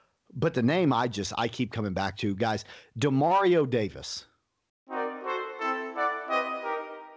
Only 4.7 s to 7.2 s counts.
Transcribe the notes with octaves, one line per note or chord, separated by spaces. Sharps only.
C4 D#4 F#4 A#4 D5
F#4 A4 C5
C4 E4 A4
E4 A4 D5 F#5
C4 E4 G4 B4 D#5
D#4 G4 A#4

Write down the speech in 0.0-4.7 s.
But the name I just I keep coming back to, guys, Demario Davis.